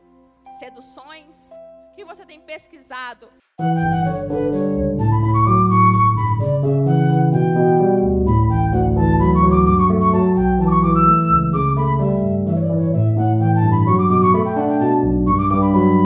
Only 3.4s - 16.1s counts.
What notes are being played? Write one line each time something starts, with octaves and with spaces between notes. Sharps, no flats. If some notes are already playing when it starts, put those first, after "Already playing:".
E3 F#5
G5
G1
F#5
D3 C#5
D3 B4
G3 C#5
C#2
A2 A5
B5
A2 B5
C#6
F#3 D6
A2 C#6
G1 C#6
G1 B5
C#3 D5
C#3 E5
E3 F#5
E3
B2 G5
B2
G3
D2
A2 B5
A1 G5
D2 F#5
E3 A5
F#3 B5
C#6
F#3
D6
G2 D6
C#6
A3
C#6
F#3 A5
B1 G5
E3 A5
D6
C#6
E3 D6
E6
A3
C#2
C#3 D6
A3 B5
G3 E5
G2
E3 E5
C#5
D5
E3
C#5
A2 E5
A2 F#5
E3 G5
A5
G2
B5
F#3 C#6
D6
B2 D6
C#6
A3 B5
G5
D4 F#5
G5
B2 A5
B1
G2 C#6
D6
G2 D6
B5
F#3 B5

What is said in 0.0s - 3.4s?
Seduções? Que você tem pesquisado?